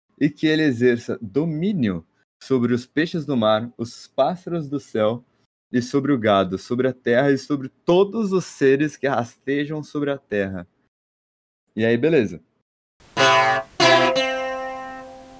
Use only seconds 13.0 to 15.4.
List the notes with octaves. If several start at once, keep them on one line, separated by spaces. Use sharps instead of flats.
A2 C3
B2 E4 F4
C4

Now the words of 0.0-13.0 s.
e que ele exerça domínio sobre os peixes do mar, os pássaros do céu, e sobre o gado, sobre a terra e sobre todos os seres que rastejam sobre a terra. E aí, beleza.